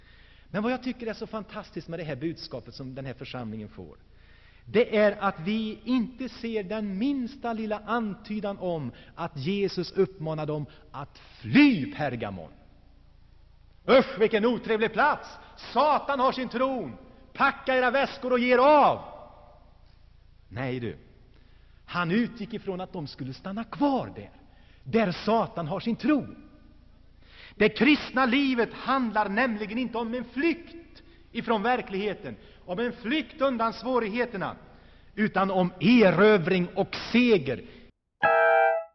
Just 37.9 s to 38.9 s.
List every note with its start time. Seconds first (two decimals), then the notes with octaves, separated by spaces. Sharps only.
38.23 A#4 E5 G5 G#5